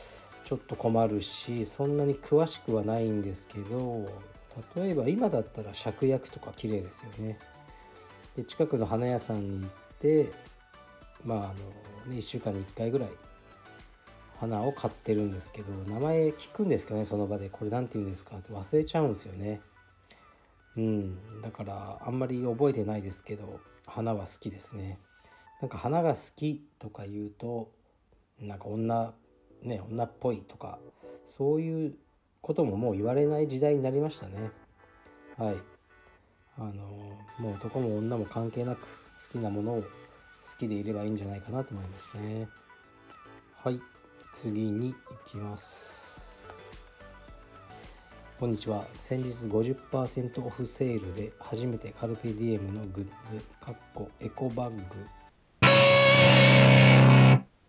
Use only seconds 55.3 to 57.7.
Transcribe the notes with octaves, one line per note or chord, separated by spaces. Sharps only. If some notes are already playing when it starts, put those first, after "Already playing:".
C2 C#5